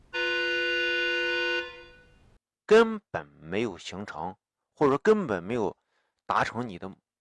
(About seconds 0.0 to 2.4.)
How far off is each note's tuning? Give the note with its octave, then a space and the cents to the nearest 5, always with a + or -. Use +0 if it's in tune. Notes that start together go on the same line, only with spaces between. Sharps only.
F4 +0 B4 +0 A#5 -5